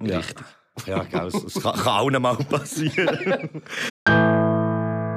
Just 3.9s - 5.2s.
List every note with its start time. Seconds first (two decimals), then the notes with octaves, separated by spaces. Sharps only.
4.07 A2 E3 G6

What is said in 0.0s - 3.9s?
Ja. Richtig. Ja, es, es kann, kann allen mal passieren.